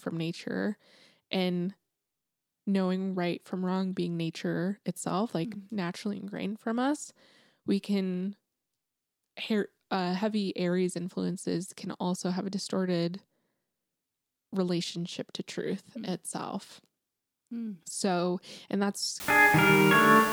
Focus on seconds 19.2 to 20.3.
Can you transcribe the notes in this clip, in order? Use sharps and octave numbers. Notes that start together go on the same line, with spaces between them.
D4 G#4
D#3 G3 A#4
A3 D4 C#5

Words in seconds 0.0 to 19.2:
from nature and knowing right from wrong being nature itself, like Mhm. naturally ingrained from us, we can. Hair, uh, heavy Aries influences can also have a distorted relationship to truth Mm. itself. Mm. So, and that's